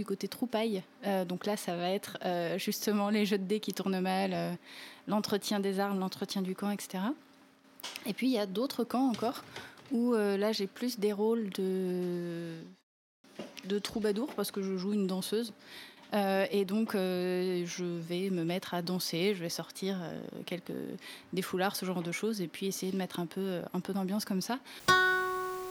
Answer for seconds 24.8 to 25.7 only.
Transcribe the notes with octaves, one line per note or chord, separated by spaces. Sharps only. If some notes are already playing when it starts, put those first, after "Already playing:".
F#4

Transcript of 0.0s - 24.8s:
côté troupaille. Donc là, ça va être justement les jeux de dés qui tournent mal, l'entretien des armes, l'entretien du camp, etc. Et puis, il y a d'autres camps encore où là, j'ai plus des rôles de, de troubadour parce que je joue une danseuse. Euh, et donc, euh, je vais me mettre à danser, je vais sortir euh, des foulards, ce genre de choses, et puis essayer de mettre un peu, un peu d'ambiance comme ça.